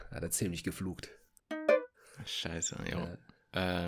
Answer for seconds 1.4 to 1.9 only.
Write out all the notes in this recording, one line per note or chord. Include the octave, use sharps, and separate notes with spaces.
D#4
B4 C5 D5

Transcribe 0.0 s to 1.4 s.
hat er ziemlich geflucht.